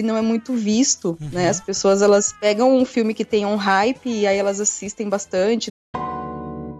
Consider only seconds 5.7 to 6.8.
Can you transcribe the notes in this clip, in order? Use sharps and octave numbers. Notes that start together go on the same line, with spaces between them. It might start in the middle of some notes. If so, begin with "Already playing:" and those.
D#2 D3 F#3 B4 F#5 C6